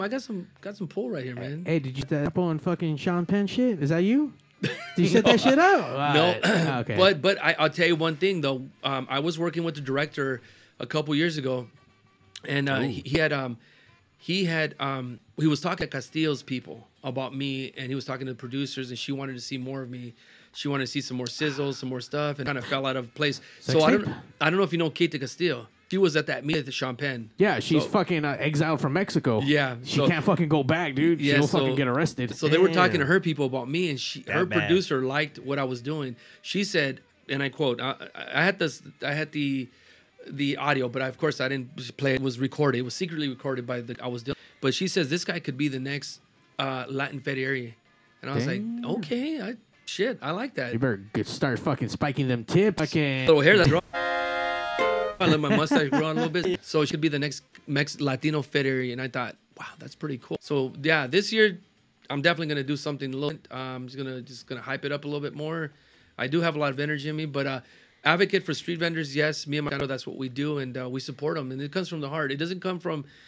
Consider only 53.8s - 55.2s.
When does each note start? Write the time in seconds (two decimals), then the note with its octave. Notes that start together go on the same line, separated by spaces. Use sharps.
53.93 C#4 F4 C5 D#5 F5 G#5 A#5
54.79 G#3 A4 C5 D#5